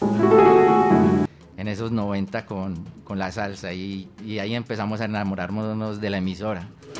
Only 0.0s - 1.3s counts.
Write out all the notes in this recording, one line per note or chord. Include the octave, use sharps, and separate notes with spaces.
A2 G#3
E4
F#4
A4
G#4
F#4
F#4
F#2 D3 G#3 E4